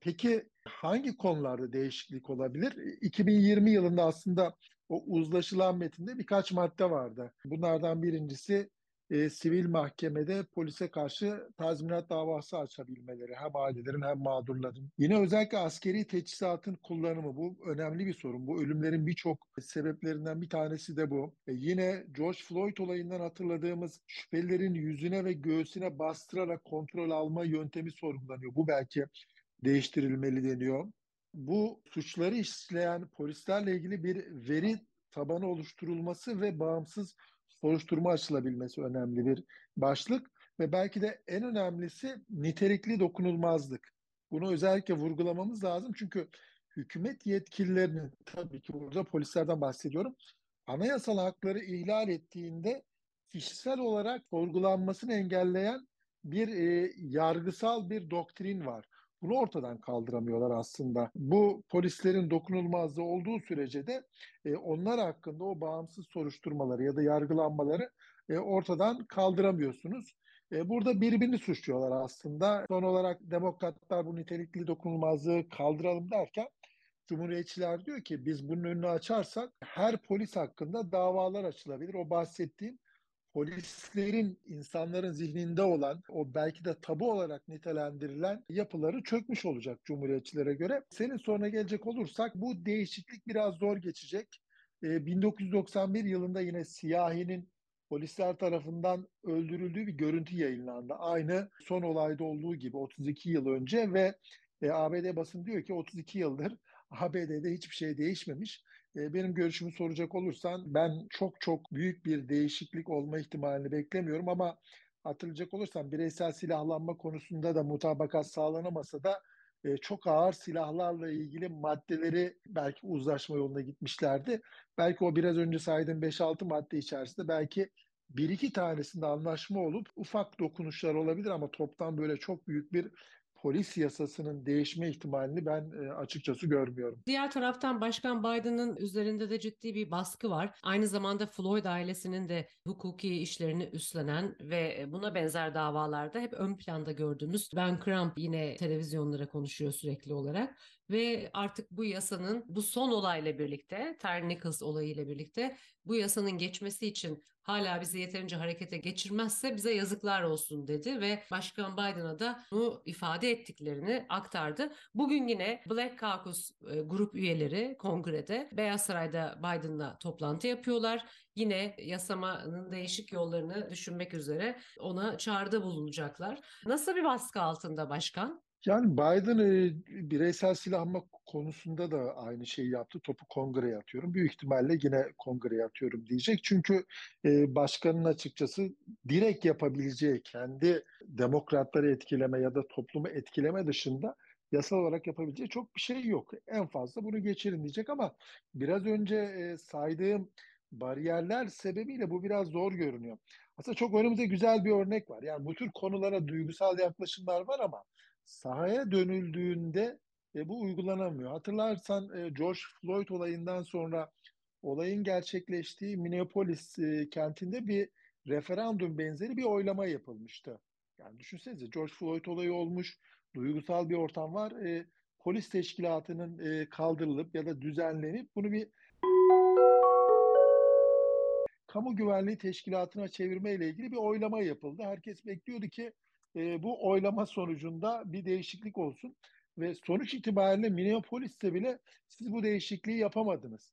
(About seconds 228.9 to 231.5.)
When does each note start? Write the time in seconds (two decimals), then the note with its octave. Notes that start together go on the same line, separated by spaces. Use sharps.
229.03 F#4
229.30 F#5
229.57 B4
229.83 C#6
230.09 A4
230.35 C#5